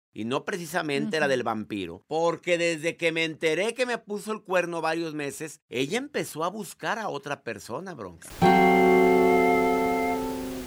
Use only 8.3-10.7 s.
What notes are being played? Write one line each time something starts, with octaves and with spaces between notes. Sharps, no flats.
F#3 G3 C4 F#4 A4 F5 G5